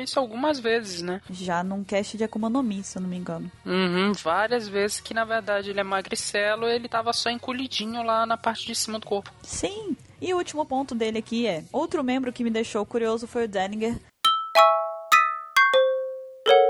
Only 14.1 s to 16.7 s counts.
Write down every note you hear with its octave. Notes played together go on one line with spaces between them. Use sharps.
E6 G7
E5 G#5 C#6 E6
D#6 E6 A6 B6 D#7
C#6 G6 C7
C5
A4 A#4 C#5 F#5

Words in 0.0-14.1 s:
isso algumas vezes, né? Já num cast de Akuma no Mi, se eu não me engano. Uhum, várias vezes que na verdade ele é magricelo ele tava só encolhidinho lá na parte de cima do corpo. Sim. E o último ponto dele aqui é: outro membro que me deixou curioso foi o Dellinger,